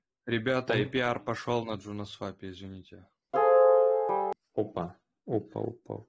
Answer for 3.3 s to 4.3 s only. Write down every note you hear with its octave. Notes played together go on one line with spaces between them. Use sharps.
G#4 A4 C5 F5
G3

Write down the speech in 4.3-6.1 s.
Опа, опа, опа,